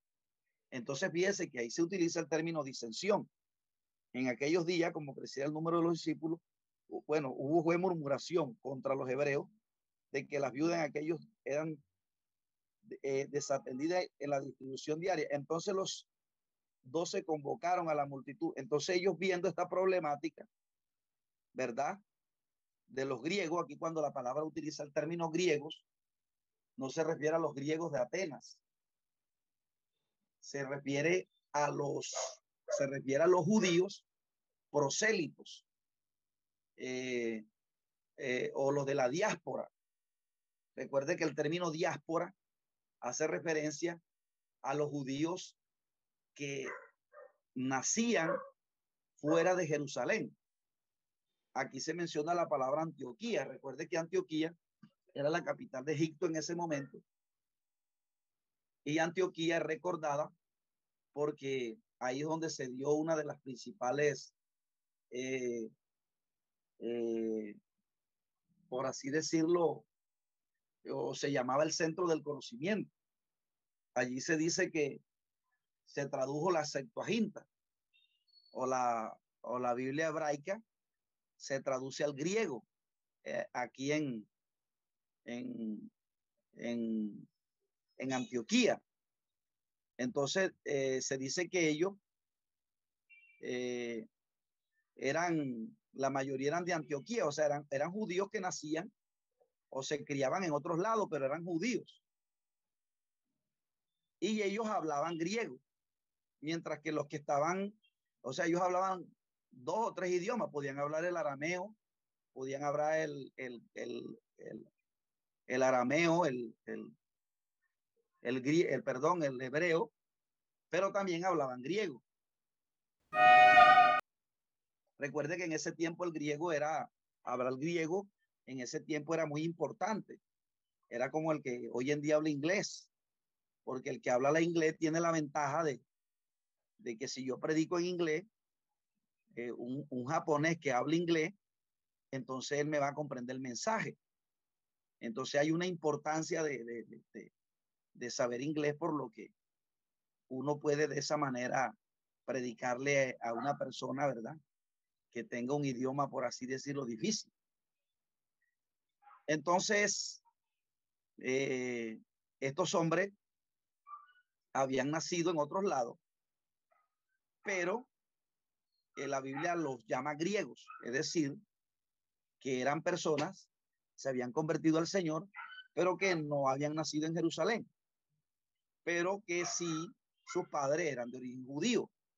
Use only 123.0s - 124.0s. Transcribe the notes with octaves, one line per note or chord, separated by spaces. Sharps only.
D#5 F#5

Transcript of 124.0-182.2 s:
Recuerde que en ese tiempo el griego era, hablar griego en ese tiempo era muy importante. Era como el que hoy en día habla inglés, porque el que habla la inglés tiene la ventaja de, de que si yo predico en inglés, eh, un, un japonés que habla inglés, entonces él me va a comprender el mensaje. Entonces hay una importancia de, saber inglés por lo que uno puede de esa manera predicarle a una persona, ¿verdad? Que tenga un idioma, por así decirlo, difícil. Entonces, eh, estos hombres habían nacido en otros lados, pero la Biblia los llama griegos, es decir, que eran personas se habían convertido al Señor, pero que no habían nacido en Jerusalén, pero que sí sus padres eran de origen judío.